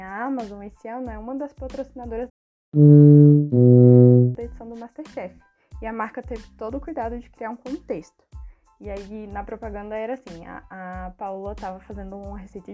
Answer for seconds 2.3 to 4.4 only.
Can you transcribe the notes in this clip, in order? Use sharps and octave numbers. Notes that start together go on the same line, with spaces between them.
D3
B2